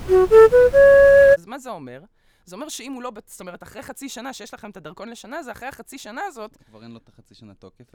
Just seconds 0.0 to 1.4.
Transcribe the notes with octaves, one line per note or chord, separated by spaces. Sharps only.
F#4
A4
B4
C#5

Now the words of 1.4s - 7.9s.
אז מה זה אומר? זה אומר שאם הוא לא... זאת אומרת, אחרי חצי שנה שיש לכם את הדרכון לשנה, זה אחרי החצי שנה הזאת, כבר אין לו את החצי שנה תוקף.